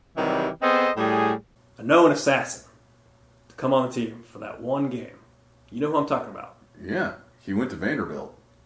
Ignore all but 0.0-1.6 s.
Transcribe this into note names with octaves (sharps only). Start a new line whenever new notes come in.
C3 D#3 E3 F#3 G3
B3 C4 G#4 A4 C5 D#5
A2 G3 G#4